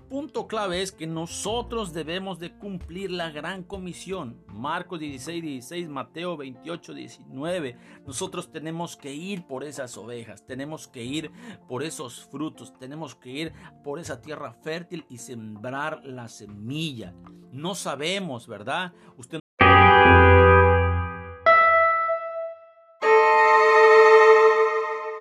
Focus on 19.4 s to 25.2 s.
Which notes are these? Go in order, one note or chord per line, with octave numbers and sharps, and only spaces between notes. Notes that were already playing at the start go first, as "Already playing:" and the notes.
F#2 G4 G#4 B4
F2
E5
A4 D#5 C6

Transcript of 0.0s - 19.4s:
punto clave es que nosotros debemos de cumplir la gran comisión. Marcos 16, 16, Mateo 28, 19. Nosotros tenemos que ir por esas ovejas, tenemos que ir por esos frutos, tenemos que ir por esa tierra fértil y sembrar la semilla. No sabemos, ¿verdad? Usted